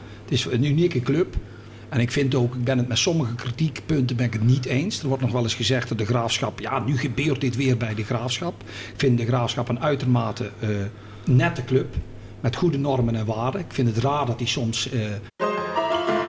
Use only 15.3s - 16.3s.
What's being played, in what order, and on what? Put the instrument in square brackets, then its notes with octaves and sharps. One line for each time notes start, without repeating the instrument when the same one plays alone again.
[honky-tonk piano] F#3 G#3 C5 D#5
F2
E4 A#5 D6
E4 F4 C#6 F#7
F1 G#2 E4 F4